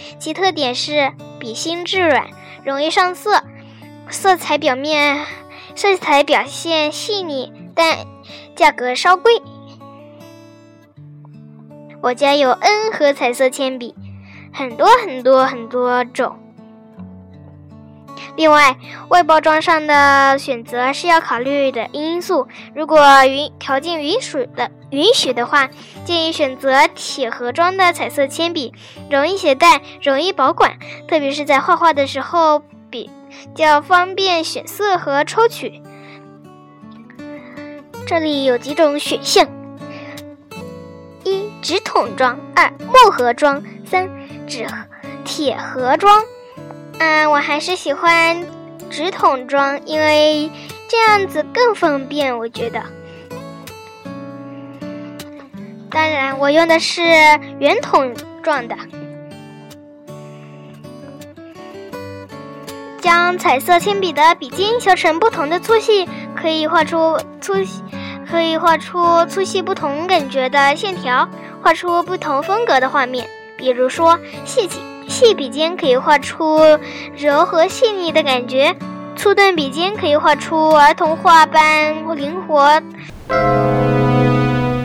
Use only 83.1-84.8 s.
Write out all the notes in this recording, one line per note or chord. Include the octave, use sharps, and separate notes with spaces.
F1 G#2 C3 B3 C5 E5 F5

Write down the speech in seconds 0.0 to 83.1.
其特点是笔芯质软，容易上色，色彩表面色彩表现细腻，但价格稍贵。我家有 N 盒彩色铅笔，很多很多很多种。另外，外包装上的选择是要考虑的因素。如果允条件允许的允许的话，建议选择铁盒装的彩色铅笔，容易携带，容易保管，特别是在画画的时候比较方便选色和抽取。这里有几种选项：一、纸筒装；二、木盒装；三、纸盒铁盒装。嗯，我还是喜欢纸筒装，因为这样子更方便。我觉得，当然我用的是圆筒状的。将彩色铅笔的笔尖削成不同的粗细，可以画出粗细，可以画出粗细不同感觉的线条，画出不同风格的画面。比如说细。细笔尖可以画出柔和细腻的感觉，粗钝笔尖可以画出儿童画般灵活、